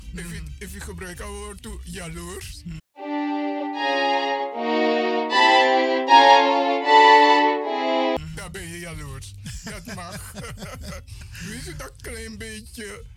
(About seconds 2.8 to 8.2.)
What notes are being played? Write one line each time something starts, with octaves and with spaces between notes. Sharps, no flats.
D4 G4
C#4 F4 G#4 G#5 A#5
A#3 D#4 F#4
C4 E4 G4 A5 B5
C#4 F4 A4 G#5 A#5
D4 F#4 A4 A5 B5
C4 E4 G#4